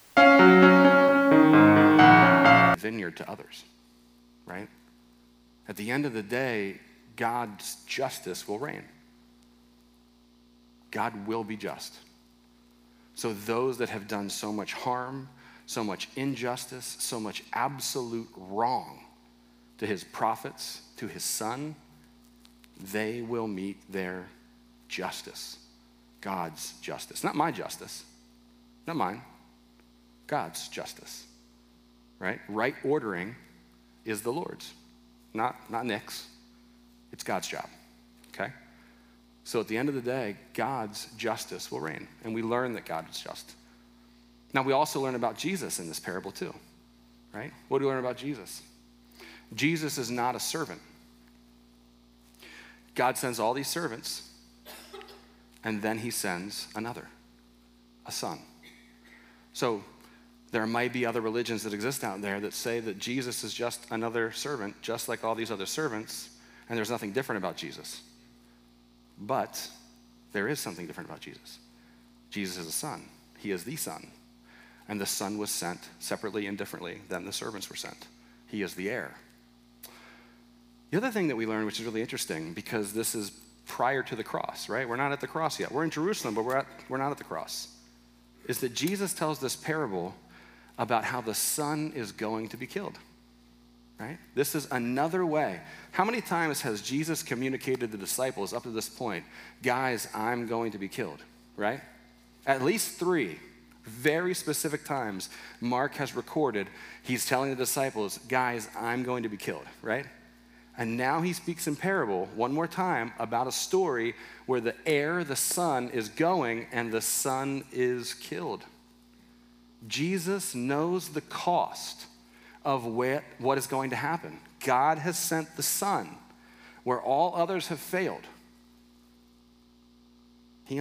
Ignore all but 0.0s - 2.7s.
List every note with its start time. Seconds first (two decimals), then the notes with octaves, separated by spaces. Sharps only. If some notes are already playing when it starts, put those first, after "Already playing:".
0.17 C#4 F5
0.39 F#3
0.62 C#4
0.85 C#4
1.08 C#4
1.31 D#3
1.53 G#2
1.76 D#3
1.99 A#1 F#5
2.22 C#4
2.44 A#1 F5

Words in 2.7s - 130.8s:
vineyard to others, right? At the end of the day, God's justice will reign. God will be just. So, those that have done so much harm, so much injustice, so much absolute wrong to his prophets, to his son, they will meet their justice. God's justice. Not my justice, not mine. God's justice. Right? Right ordering is the Lord's, not, not Nick's. It's God's job. Okay? So at the end of the day, God's justice will reign. And we learn that God is just. Now, we also learn about Jesus in this parable, too. Right? What do we learn about Jesus? Jesus is not a servant. God sends all these servants, and then he sends another, a son. So there might be other religions that exist out there that say that Jesus is just another servant, just like all these other servants, and there's nothing different about Jesus. But there is something different about Jesus. Jesus is a son, he is the son. And the son was sent separately and differently than the servants were sent. He is the heir. The other thing that we learned, which is really interesting, because this is prior to the cross, right? We're not at the cross yet. We're in Jerusalem, but we're, at, we're not at the cross. Is that Jesus tells this parable about how the son is going to be killed right? This is another way. How many times has Jesus communicated to the disciples up to this point, guys, I'm going to be killed, right? At least three very specific times Mark has recorded he's telling the disciples, guys, I'm going to be killed, right? And now he speaks in parable one more time about a story where the heir, the son, is going and the son is killed. Jesus knows the cost of what is going to happen. God has sent the Son where all others have failed. He